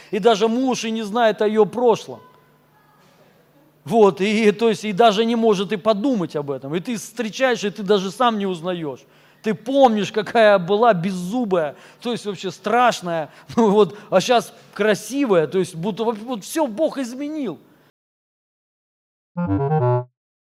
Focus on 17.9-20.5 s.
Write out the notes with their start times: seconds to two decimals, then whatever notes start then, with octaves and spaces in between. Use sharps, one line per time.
19.37 F3
19.48 G2
19.58 C#3
19.69 D#3
19.80 B2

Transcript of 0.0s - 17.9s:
И даже муж и не знает о ее прошлом. Вот, и, то есть, и даже не может и подумать об этом. И ты встречаешь, и ты даже сам не узнаешь. Ты помнишь, какая была беззубая, то есть вообще страшная, ну вот, а сейчас красивая, то есть будто вот все Бог изменил.